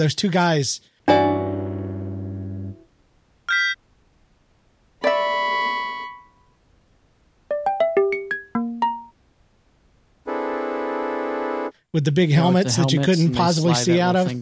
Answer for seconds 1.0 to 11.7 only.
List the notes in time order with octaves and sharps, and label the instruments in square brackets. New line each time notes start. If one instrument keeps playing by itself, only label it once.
[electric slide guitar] G2 C#4 [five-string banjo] E3 F#4 D5 [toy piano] D4
[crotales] F6 G6 B6
[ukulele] D5 E5 [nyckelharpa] B5 C#6
[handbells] D5
G5
E5
G4
C#7
G#6
A#3
A#5
[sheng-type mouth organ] C4 D4 E4 G#4 A4 B4